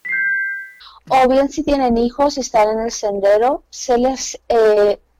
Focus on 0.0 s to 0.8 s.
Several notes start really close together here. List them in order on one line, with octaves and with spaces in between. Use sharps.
B6 C7 G6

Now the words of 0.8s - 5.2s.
o bien si tienen hijos y están en el sendero, se les eh,